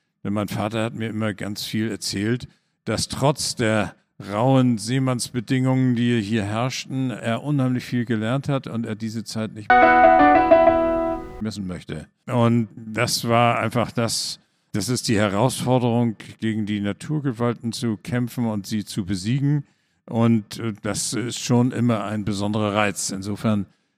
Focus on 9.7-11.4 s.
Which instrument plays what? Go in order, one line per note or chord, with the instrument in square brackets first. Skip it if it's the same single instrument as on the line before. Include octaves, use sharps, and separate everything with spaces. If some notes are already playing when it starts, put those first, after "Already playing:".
Already playing: [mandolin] B3 F#4 F#5
[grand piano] E4 E5
E4 E5
D4 D5
E4 E5
E4 E5
E4 E5